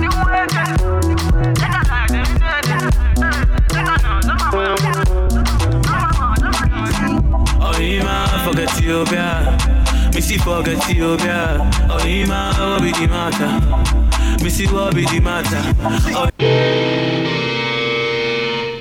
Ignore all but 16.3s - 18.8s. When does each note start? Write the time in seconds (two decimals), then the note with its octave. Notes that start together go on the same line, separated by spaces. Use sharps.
16.40 C3 E3 D#4 A4 B4
17.25 A#4 D5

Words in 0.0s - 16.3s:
Oh, Ima, forget Ethiopia. Missy. Oh, Ima, what be the matter? Missy, what be the matter? Oh,